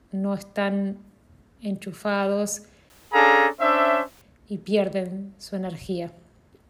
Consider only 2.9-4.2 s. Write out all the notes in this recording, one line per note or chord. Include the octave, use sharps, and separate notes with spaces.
C#4 D4 G#4 A4 F5 A#5
C#4 D4 C5 E5